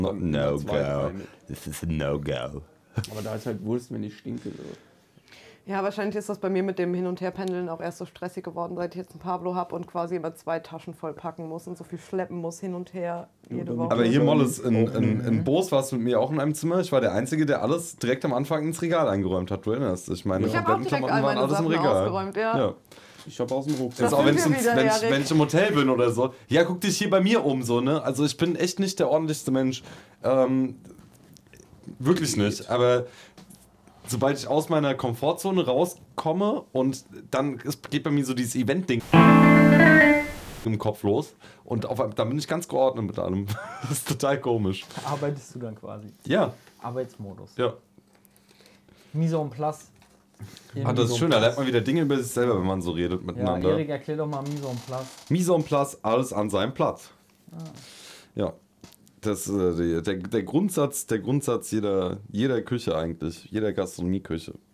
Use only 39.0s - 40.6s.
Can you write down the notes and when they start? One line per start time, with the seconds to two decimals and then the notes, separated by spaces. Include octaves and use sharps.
39.14 E3 A3 C4
39.28 D4
39.43 D4
39.57 D4
39.72 D4
39.80 E4
39.86 D#4
40.01 D4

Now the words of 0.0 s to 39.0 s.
No, no go. Das ist ein No-Go. Aber da ist halt Wurst, wenn ich stinke. So. Ja, wahrscheinlich ist das bei mir mit dem Hin- und Herpendeln auch erst so stressig geworden, seit ich jetzt einen Pablo habe und quasi immer zwei Taschen voll packen muss und so viel schleppen muss hin und her jede Woche. Aber hier, Also, Molles, in, in, in Boos warst du mit mir auch in einem Zimmer. Ich war der Einzige, der alles direkt am Anfang ins Regal eingeräumt hat. Du erinnerst dich. Meine Ich habe auch direkt all meine waren alles im Sachen Regal. ausgeräumt, ja. ja. Ich habe aus dem Rucksack. Jetzt auch wenn ich, ins, wieder, wenn, ich, wenn ich im Hotel bin oder so. Ja, guck dich hier bei mir um, so, ne? Also ich bin echt nicht der ordentlichste Mensch. Ähm, wirklich nicht. Aber sobald ich aus meiner Komfortzone rauskomme und dann ist, geht bei mir so dieses Event-Ding